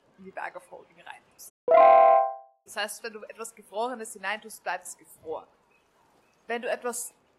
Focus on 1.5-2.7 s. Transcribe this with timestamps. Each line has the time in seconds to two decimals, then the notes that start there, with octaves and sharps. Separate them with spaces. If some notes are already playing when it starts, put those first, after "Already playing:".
1.68 B4
1.71 E5
1.74 F5
1.77 C6
1.80 G5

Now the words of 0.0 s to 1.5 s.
in die Bag of Holding reintust.